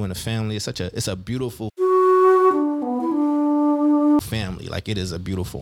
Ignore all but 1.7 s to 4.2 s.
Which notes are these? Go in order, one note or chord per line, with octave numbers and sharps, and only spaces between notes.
F#4
D4
B3
E4
D4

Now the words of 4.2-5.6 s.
family. Like it is a beautiful